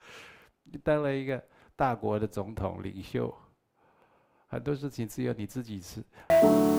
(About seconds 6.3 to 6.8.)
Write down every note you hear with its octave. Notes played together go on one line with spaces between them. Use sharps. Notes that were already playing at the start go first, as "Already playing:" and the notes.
Already playing: E2 E5
D3 F#3 A3